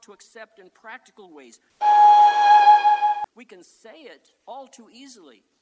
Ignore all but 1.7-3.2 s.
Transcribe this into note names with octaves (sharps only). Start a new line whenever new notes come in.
G#5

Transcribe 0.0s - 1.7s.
to accept in practical ways.